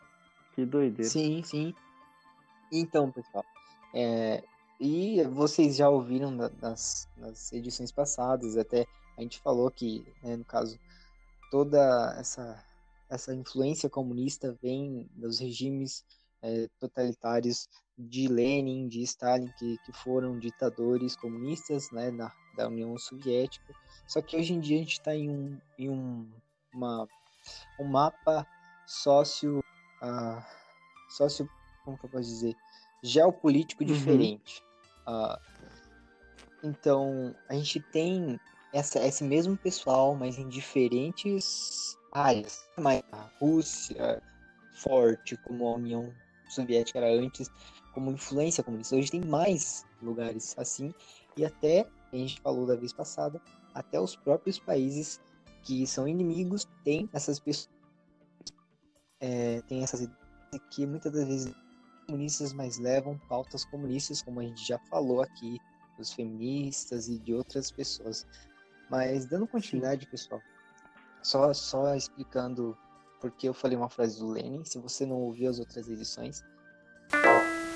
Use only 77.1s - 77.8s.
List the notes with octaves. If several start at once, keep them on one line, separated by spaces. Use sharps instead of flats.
D4
B1 A#2 A#3 E4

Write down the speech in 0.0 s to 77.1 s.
Que doideira. Sim, sim. Então, pessoal, é, e vocês já ouviram nas, nas edições passadas, até a gente falou que, né, no caso, toda essa, essa influência comunista vem dos regimes é, totalitários de Lenin, de Stalin, que, que foram ditadores comunistas né, na, da União Soviética. Só que hoje em dia a gente está em, um, em um, uma, um mapa sócio, uh, sócio, como que eu posso dizer, geopolítico uhum. diferente. Uh, então, a gente tem essa, esse mesmo pessoal, mas em diferentes áreas. Mas a Rússia forte, como a União Soviética era antes, como influência comunista. Hoje tem mais lugares assim, e até, a gente falou da vez passada, até os próprios países que são inimigos têm essas pessoas, é, tem essas que muitas das vezes comunistas, mas levam pautas comunistas, como a gente já falou aqui, dos feministas e de outras pessoas. Mas dando continuidade, pessoal, só, só explicando porque eu falei uma frase do Lenin, se você não ouviu as outras edições.